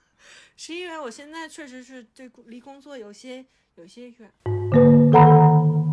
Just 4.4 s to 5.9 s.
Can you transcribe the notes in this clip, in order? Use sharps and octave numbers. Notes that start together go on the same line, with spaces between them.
G#2
D3 A#3 B4
D#3 A4 F#5 A#5 B5